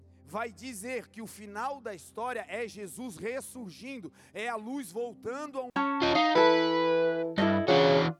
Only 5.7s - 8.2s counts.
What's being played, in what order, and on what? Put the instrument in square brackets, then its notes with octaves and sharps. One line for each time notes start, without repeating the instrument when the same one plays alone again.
[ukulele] C#4 C#5 A5
[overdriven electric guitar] F4 D#5
[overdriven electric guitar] D#4 [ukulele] F5
[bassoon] E3 [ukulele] E4 A4 [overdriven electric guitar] B4
[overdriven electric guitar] G2 [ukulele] E4 A4 D#5
[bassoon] C#3 [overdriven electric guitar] E3 F#4 [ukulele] D4 F4